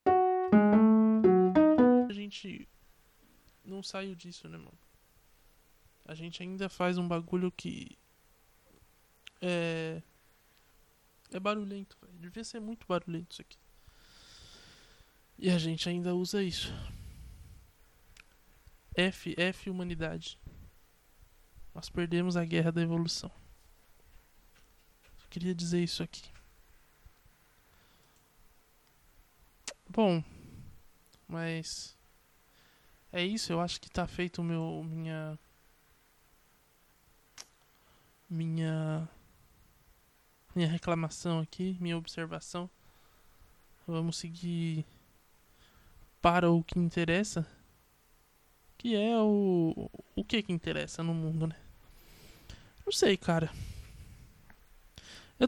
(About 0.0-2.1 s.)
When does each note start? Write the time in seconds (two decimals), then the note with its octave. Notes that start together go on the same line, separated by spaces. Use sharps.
0.06 F#4
0.52 G#3
0.73 A3
1.24 F#3
1.55 D#4
1.78 B3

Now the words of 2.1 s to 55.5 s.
a gente não saiu disso, né, mano? A gente ainda faz um bagulho que é é barulhento, véio. devia ser muito barulhento isso aqui. E a gente ainda usa isso. F, F humanidade. Nós perdemos a guerra da evolução. Eu queria dizer isso aqui. Bom, mas é isso, eu acho que tá feito o meu minha minha minha reclamação aqui, minha observação. Vamos seguir para o que interessa, que é o o que que interessa no mundo, né? Não sei, cara. Eu